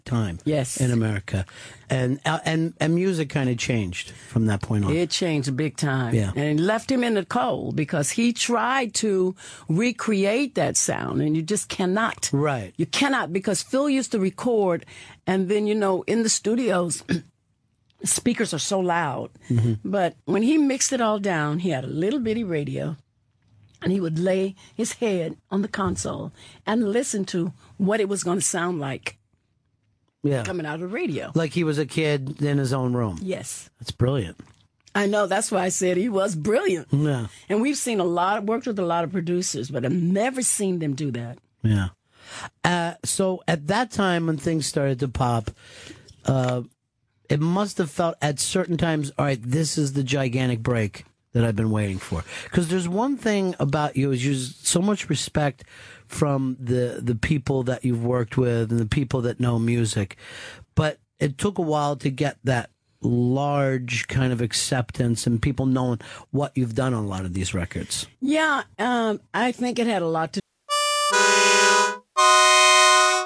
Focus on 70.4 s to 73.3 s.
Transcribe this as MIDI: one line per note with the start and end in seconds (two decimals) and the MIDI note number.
70.70 71.08 74
71.12 71.92 55
71.12 71.92 56
71.12 71.92 71
72.18 73.22 66
72.18 73.22 75
72.18 73.22 84